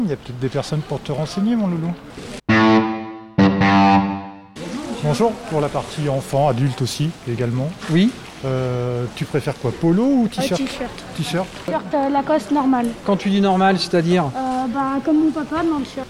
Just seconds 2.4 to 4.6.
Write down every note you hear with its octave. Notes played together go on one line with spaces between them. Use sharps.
A2
G2
G2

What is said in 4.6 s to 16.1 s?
Bonjour, pour la partie enfant, adulte aussi également. Oui. Euh, tu préfères quoi Polo ou t-shirt T-shirt. T-shirt T-shirt euh, Lacoste normal. Quand tu dis normal, c'est-à-dire euh, Bah comme mon papa dans le shirt.